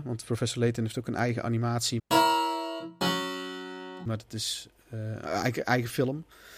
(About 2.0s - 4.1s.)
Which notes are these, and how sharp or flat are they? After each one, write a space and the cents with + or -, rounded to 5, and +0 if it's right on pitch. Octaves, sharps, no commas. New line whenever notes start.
E4 +0 A#4 +20 C#5 +0
F#3 +0 C#4 +0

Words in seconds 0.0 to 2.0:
Want Professor Layton heeft ook een eigen animatie.